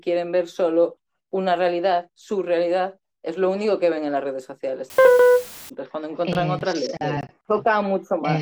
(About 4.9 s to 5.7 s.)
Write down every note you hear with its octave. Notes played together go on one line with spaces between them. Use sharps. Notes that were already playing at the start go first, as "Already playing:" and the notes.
C5
B4
B4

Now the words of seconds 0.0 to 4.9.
quieren ver solo una realidad, su realidad, es lo único que ven en las redes sociales.